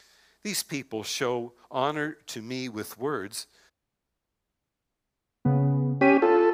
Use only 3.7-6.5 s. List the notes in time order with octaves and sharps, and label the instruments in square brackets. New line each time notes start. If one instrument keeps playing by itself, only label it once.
[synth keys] C#3 B3
[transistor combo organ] C#4 G4 [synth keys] B6 D#7
[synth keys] F4 [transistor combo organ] A4